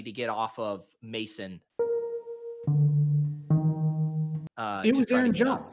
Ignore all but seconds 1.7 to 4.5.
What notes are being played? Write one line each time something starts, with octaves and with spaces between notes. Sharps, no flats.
A#4
D3
D#3